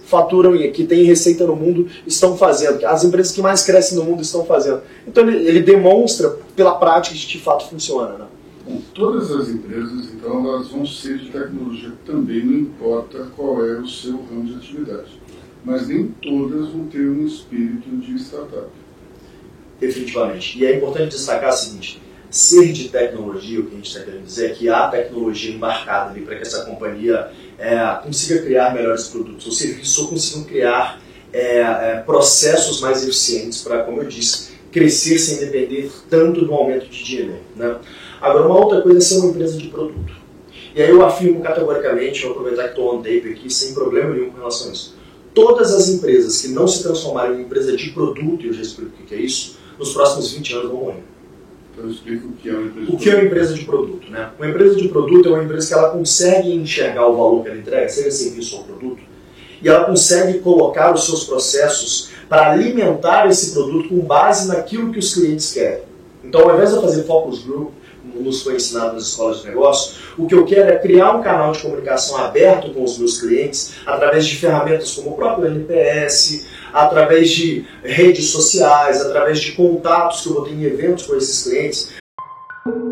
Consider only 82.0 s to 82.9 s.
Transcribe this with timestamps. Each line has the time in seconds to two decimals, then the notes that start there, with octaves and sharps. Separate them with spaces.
82.19 C6
82.50 F#6
82.66 B3 A4 A#4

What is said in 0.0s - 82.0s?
faturam e que têm receita no mundo estão fazendo, as empresas que mais crescem no mundo estão fazendo. Então ele, ele demonstra pela prática que de fato funciona. Né? Bom, todas as empresas, então, elas vão ser de tecnologia também, não importa qual é o seu ramo de atividade mas nem todas vão ter um espírito de startup. Definitivamente. E é importante destacar o seguinte: ser de tecnologia, o que a gente está querendo dizer é que há tecnologia embarcada ali para que essa companhia é, consiga criar melhores produtos ou serviços ou consigam criar é, é, processos mais eficientes para, como eu disse, crescer sem depender tanto do aumento de dinheiro. Né? Agora, uma outra coisa é ser uma empresa de produto. E aí eu afirmo categoricamente, vou aproveitar que estou on tape aqui, sem problema nenhum com relação a isso todas as empresas que não se transformarem em empresa de produto, e eu já explico o que é isso, nos próximos 20 anos vão morrer. Então explica o que é uma empresa O que é uma empresa de produto? Né? Uma empresa de produto é uma empresa que ela consegue enxergar o valor que ela entrega, seja serviço ou produto, e ela consegue colocar os seus processos para alimentar esse produto com base naquilo que os clientes querem. Então, ao invés de eu fazer focus group, nos foi ensinado nas escolas de negócio, o que eu quero é criar um canal de comunicação aberto com os meus clientes através de ferramentas como o próprio NPS, através de redes sociais, através de contatos que eu vou ter em eventos com esses clientes,